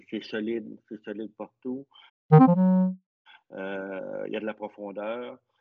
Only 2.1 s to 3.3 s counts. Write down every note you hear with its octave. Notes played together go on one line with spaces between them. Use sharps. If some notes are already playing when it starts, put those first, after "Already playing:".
D#3
C4
F3
F#3